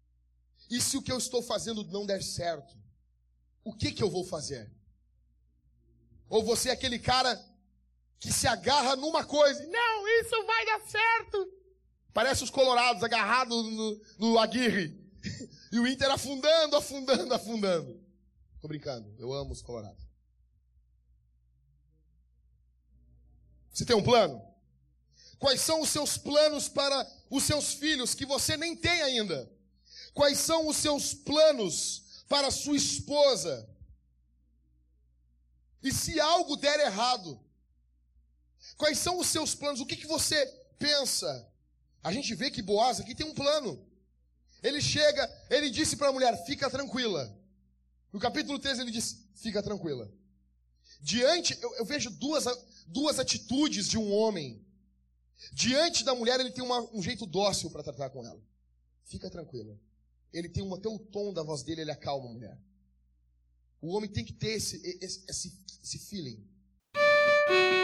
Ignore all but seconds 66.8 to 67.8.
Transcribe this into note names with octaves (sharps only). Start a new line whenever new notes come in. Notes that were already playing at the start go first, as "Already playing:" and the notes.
D5
F#4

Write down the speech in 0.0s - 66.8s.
E se o que eu estou fazendo não der certo? O que que eu vou fazer? Ou você é aquele cara que se agarra numa coisa, não, isso vai dar certo. Parece os colorados agarrados no, no Aguirre. E o Inter afundando, afundando, afundando. Tô brincando, eu amo os colorados. Você tem um plano? Quais são os seus planos para os seus filhos que você nem tem ainda? Quais são os seus planos para a sua esposa? E se algo der errado, quais são os seus planos? O que, que você pensa? A gente vê que Boaz aqui tem um plano. Ele chega, ele disse para a mulher: fica tranquila. No capítulo 13 ele disse: fica tranquila. Diante, eu, eu vejo duas, duas atitudes de um homem. Diante da mulher, ele tem uma, um jeito dócil para tratar com ela. Fica tranquila. Ele tem um, até o tom da voz dele, ele acalma a mulher. O homem tem que ter esse, esse, esse, esse feeling.